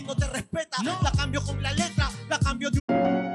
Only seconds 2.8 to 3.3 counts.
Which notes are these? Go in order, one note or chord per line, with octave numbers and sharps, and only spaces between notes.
A#2 F#3 C#4 F5
F#5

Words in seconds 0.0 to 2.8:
no te respeta. La cambio con la letra, cambio de